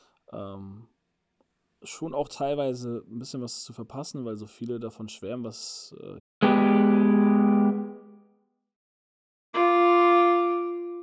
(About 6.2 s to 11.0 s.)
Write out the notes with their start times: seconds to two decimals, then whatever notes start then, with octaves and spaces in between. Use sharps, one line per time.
6.43 G#3 B3 G4
9.54 F4 D6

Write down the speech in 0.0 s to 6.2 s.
ähm, schon auch teilweise ein bisschen was zu verpassen, weil so viele davon schwärmen, was äh,